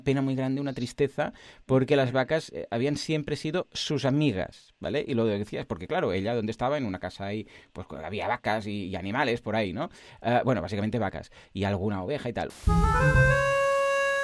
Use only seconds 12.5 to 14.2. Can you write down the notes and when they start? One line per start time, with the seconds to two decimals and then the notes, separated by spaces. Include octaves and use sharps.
12.67 E3 G#4
12.83 D#3 A4
12.94 B4
12.99 D3 C5
13.14 C3 C5
13.29 C#5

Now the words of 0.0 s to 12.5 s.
pena muy grande, una tristeza, porque las vacas eh, habían siempre sido sus amigas, ¿vale? Y lo decía es porque, claro, ella donde estaba, en una casa ahí, pues había vacas y, animales por ahí, ¿no? Ah, bueno, básicamente vacas, y alguna oveja y tal.